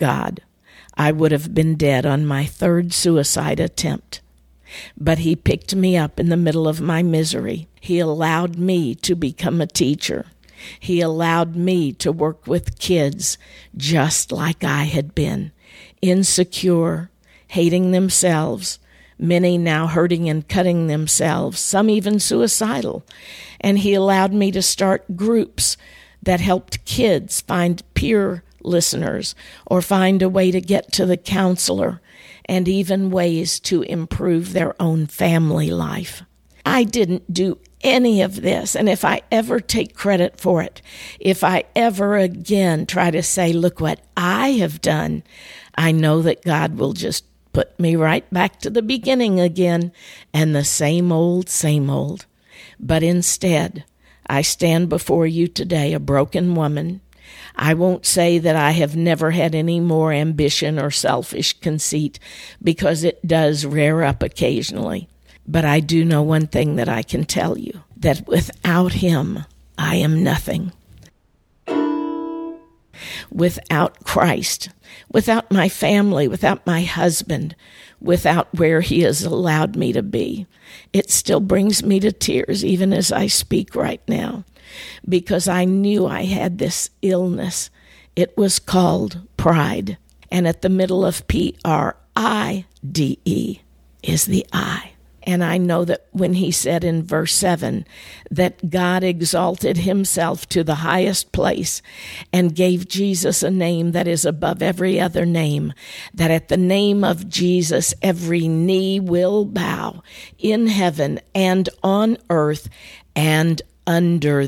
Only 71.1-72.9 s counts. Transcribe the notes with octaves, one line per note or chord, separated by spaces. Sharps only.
D4 E4 F#4 A4 A#4 E5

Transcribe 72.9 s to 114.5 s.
without Christ, without my family, without my husband, without where He has allowed me to be. It still brings me to tears, even as I speak right now, because I knew I had this illness. It was called pride. And at the middle of P R I D E is the I. And I know that when he said in verse 7 that God exalted himself to the highest place and gave Jesus a name that is above every other name, that at the name of Jesus every knee will bow in heaven and on earth and under